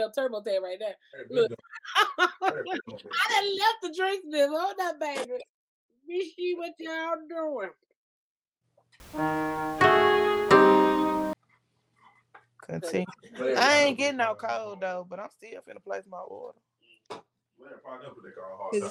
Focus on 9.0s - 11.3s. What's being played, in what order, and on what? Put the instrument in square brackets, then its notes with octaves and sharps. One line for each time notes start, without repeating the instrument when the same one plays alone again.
[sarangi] D#3
[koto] A3 F#4 [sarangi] G#4
[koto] G3 C4 [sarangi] D#4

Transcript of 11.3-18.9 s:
Continue. I ain't getting no cold though, but I'm still finna place my order. Because